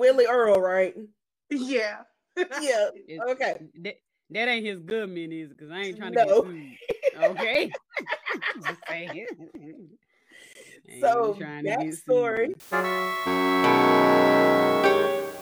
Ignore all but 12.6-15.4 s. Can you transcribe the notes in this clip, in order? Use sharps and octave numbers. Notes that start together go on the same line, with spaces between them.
F#3 F4 G#4 D5
E5 C#6 E6
F#2
B2 D#3 G#3
G4 C#5